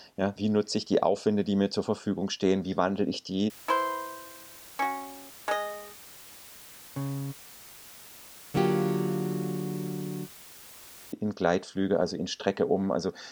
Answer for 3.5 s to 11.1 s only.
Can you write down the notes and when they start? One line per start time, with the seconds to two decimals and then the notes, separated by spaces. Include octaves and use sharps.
3.68 E4 B4 C5
4.79 C#4 F#4
5.48 G#3 D#5
6.96 C#3
8.54 D3 F#3 A#3 F4 G4